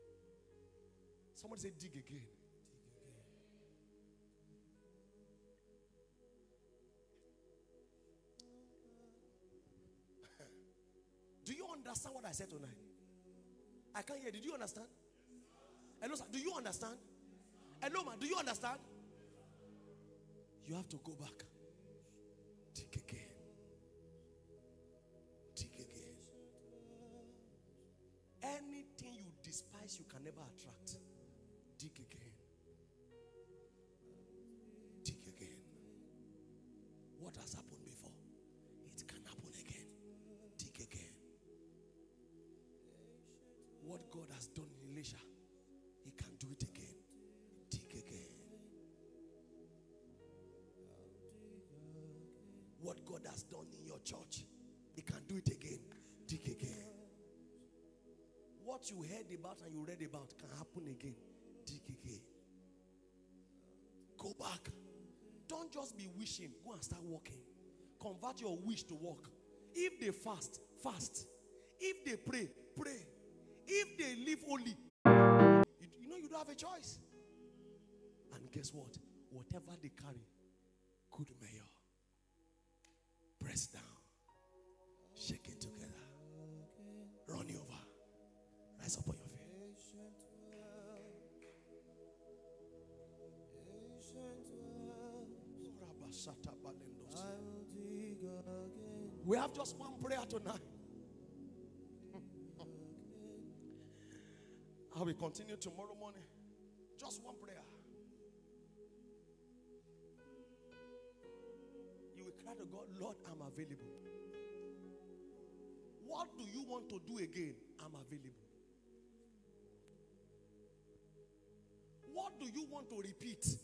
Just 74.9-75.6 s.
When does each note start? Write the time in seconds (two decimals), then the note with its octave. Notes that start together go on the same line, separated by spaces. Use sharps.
75.05 A#2 G3 A#3
75.39 E3 G3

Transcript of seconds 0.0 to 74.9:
Somebody say dig again. Do you understand what I said tonight? I can't hear. Did you understand? Hello, sir. Do you understand? Hello, man. Do you understand? You have to go back. Dig again. Think again. Anything you despise, you can never attract. Dig again. Dig again. What has happened before? It can happen again. Dig again. What God has done in Ilesha, He can do it again. Dig again. What God has done in your church, He can do it again. Dig again. What you heard about and you read about can happen again. Go back. Don't just be wishing. Go and start walking. Convert your wish to work. If they fast, fast. If they pray, pray. If they live only,